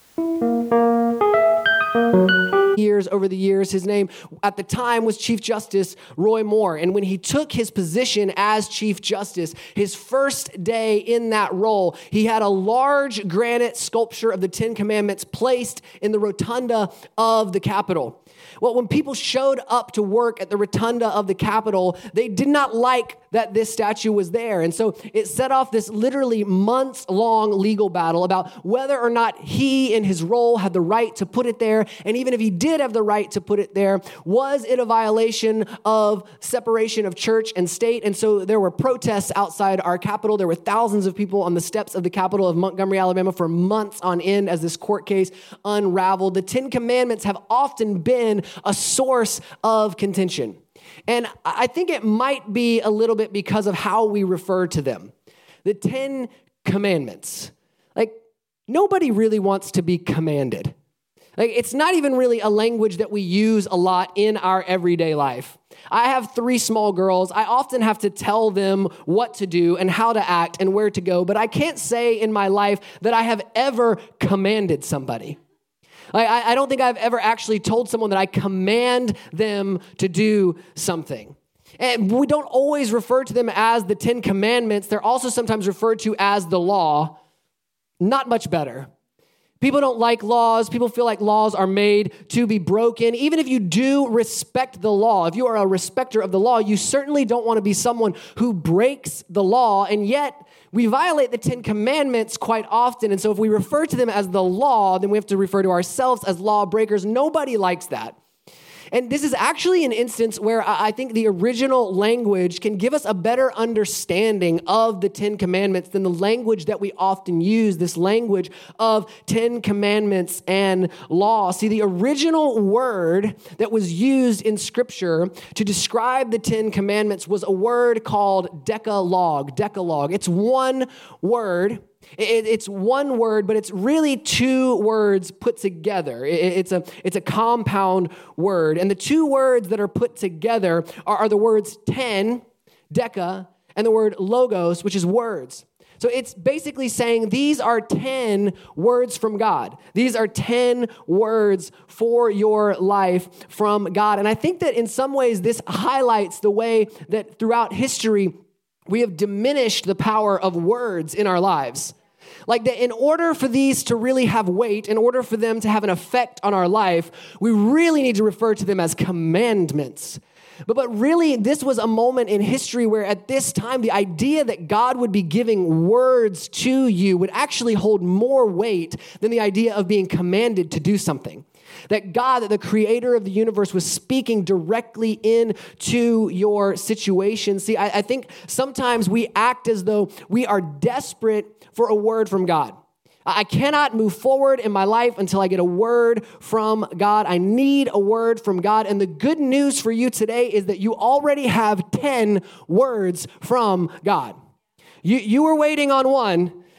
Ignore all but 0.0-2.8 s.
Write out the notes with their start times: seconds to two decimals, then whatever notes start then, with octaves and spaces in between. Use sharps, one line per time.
0.18 E4
0.42 A#3
0.71 A#3
1.21 G#4
1.34 E5
1.66 G6
1.81 D#6
1.95 A#3
2.13 F#3
2.29 F#6
2.53 G4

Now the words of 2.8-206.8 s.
years over the years. His name at the time was Chief Justice Roy Moore. And when he took his position as Chief Justice, his first day in that role, he had a large granite sculpture of the Ten Commandments commandments placed in the rotunda of the Capitol. Well, when people showed up to work at the rotunda of the Capitol, they did not like that this statue was there. And so it set off this literally months long legal battle about whether or not he, in his role, had the right to put it there. And even if he did have the right to put it there, was it a violation of separation of church and state? And so there were protests outside our Capitol. There were thousands of people on the steps of the Capitol of Montgomery, Alabama for months on end as this court case unraveled. The Ten Commandments have often been a source of contention. And I think it might be a little bit because of how we refer to them. The Ten Commandments. Like, nobody really wants to be commanded. Like, it's not even really a language that we use a lot in our everyday life. I have three small girls. I often have to tell them what to do and how to act and where to go, but I can't say in my life that I have ever commanded somebody. I, I don't think I've ever actually told someone that I command them to do something. And we don't always refer to them as the Ten Commandments. They're also sometimes referred to as the law. Not much better. People don't like laws. People feel like laws are made to be broken. Even if you do respect the law, if you are a respecter of the law, you certainly don't want to be someone who breaks the law. And yet, we violate the Ten Commandments quite often. And so, if we refer to them as the law, then we have to refer to ourselves as lawbreakers. Nobody likes that. And this is actually an instance where I think the original language can give us a better understanding of the Ten Commandments than the language that we often use, this language of Ten Commandments and law. See, the original word that was used in Scripture to describe the Ten Commandments was a word called decalogue. Decalogue. It's one word it's one word, but it's really two words put together. it's, a, it's a compound word. And the two words that are put together are, are the words ten, deca, and the word logos, which is words. So it's basically saying these are 10 words from God. These are 10 words for your life from God. And I think that in some ways this highlights the way that throughout history we have diminished the power of words in our lives. Like that, in order for these to really have weight, in order for them to have an effect on our life, we really need to refer to them as commandments. But, but really, this was a moment in history where at this time, the idea that God would be giving words to you would actually hold more weight than the idea of being commanded to do something. That God, that the creator of the universe, was speaking directly into your situation. See, I, I think sometimes we act as though we are desperate for a word from God. I cannot move forward in my life until I get a word from God. I need a word from God. And the good news for you today is that you already have 10 words from God. You, you were waiting on one,